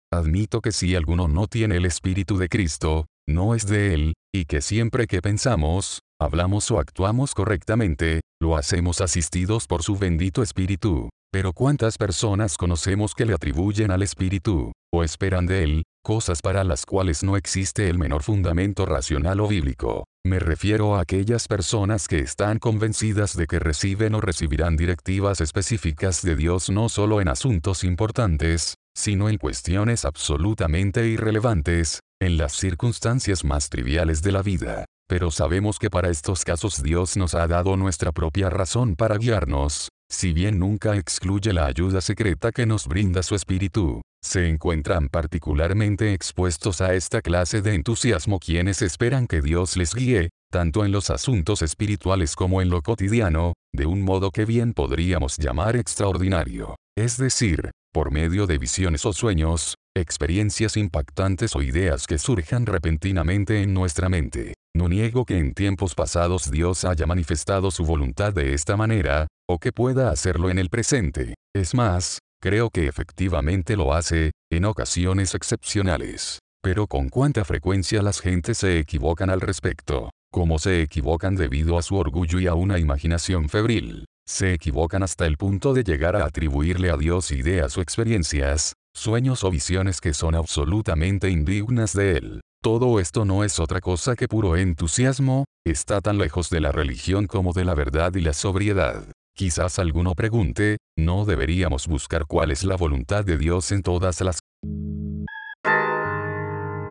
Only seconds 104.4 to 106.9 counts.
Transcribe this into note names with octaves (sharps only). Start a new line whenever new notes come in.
E2 D#3 G#3
A5 G#6
D#3 G#3 F#4 B4 A5 A#5
G2 D3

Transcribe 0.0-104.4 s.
Admito que si alguno no tiene el Espíritu de Cristo, no es de Él, y que siempre que pensamos, hablamos o actuamos correctamente, lo hacemos asistidos por su bendito Espíritu. Pero ¿cuántas personas conocemos que le atribuyen al Espíritu, o esperan de Él, cosas para las cuales no existe el menor fundamento racional o bíblico? Me refiero a aquellas personas que están convencidas de que reciben o recibirán directivas específicas de Dios no solo en asuntos importantes, sino en cuestiones absolutamente irrelevantes, en las circunstancias más triviales de la vida. Pero sabemos que para estos casos Dios nos ha dado nuestra propia razón para guiarnos, si bien nunca excluye la ayuda secreta que nos brinda su espíritu, se encuentran particularmente expuestos a esta clase de entusiasmo quienes esperan que Dios les guíe, tanto en los asuntos espirituales como en lo cotidiano, de un modo que bien podríamos llamar extraordinario. Es decir, por medio de visiones o sueños, experiencias impactantes o ideas que surjan repentinamente en nuestra mente. No niego que en tiempos pasados Dios haya manifestado su voluntad de esta manera, o que pueda hacerlo en el presente. Es más, Creo que efectivamente lo hace, en ocasiones excepcionales. Pero con cuánta frecuencia las gentes se equivocan al respecto. Como se equivocan debido a su orgullo y a una imaginación febril. Se equivocan hasta el punto de llegar a atribuirle a Dios ideas o experiencias, sueños o visiones que son absolutamente indignas de Él. Todo esto no es otra cosa que puro entusiasmo, está tan lejos de la religión como de la verdad y la sobriedad. Quizás alguno pregunte, ¿no deberíamos buscar cuál es la voluntad de Dios en todas las